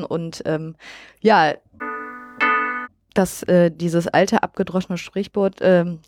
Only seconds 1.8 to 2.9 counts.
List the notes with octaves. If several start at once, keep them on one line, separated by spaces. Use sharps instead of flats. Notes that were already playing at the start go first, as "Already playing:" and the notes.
Already playing: B3 D4 A4
B3 D4 A4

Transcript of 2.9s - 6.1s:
dass äh, dieses alte abgedroschene Sprichwort äh,